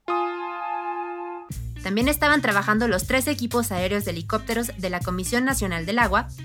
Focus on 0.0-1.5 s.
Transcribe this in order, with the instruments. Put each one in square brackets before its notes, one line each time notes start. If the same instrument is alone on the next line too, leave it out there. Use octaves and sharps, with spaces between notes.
[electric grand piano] F4 D#6 [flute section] G#5 A5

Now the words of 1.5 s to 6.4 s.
También estaban trabajando los tres equipos aéreos de helicópteros de la Comisión Nacional del Agua